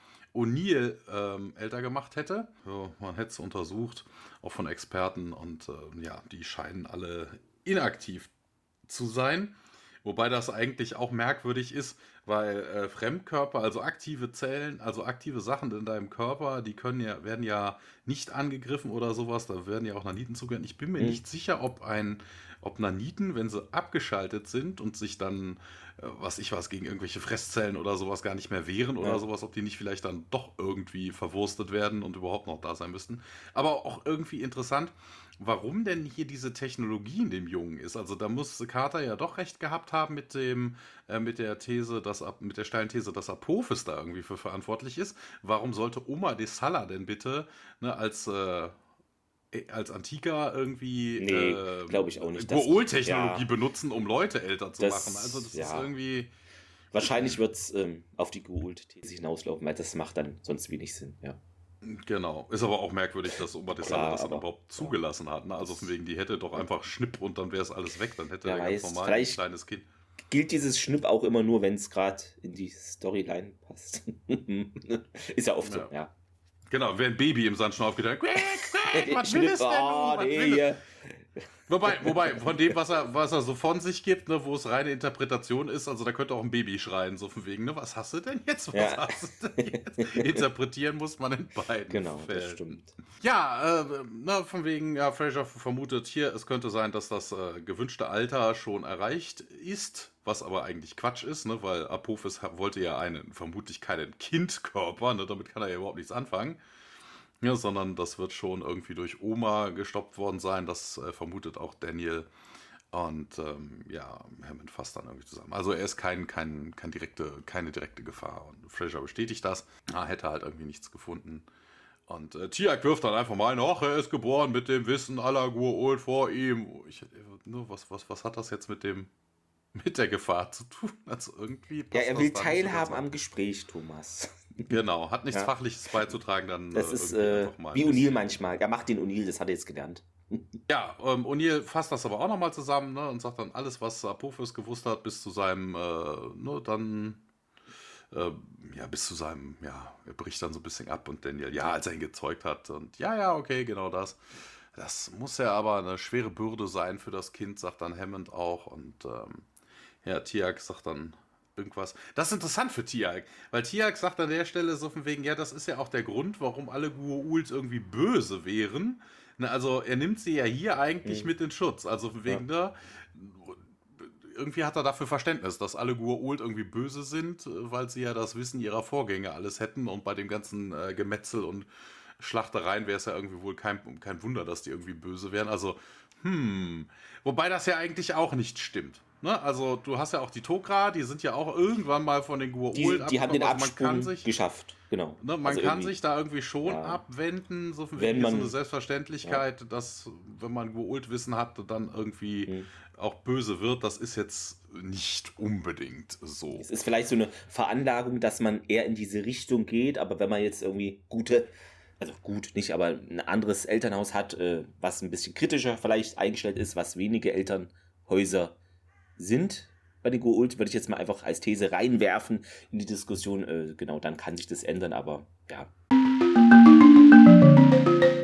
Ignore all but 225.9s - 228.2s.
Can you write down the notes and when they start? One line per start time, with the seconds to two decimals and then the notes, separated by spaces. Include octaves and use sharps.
225.91 C4
226.05 C4
226.21 F4
226.36 A#3
226.51 A#3
226.66 D#4
226.81 D4
226.96 D4
227.12 A#3
227.26 F3
227.42 D3
227.57 C4
227.72 C5
227.86 F4
228.02 C5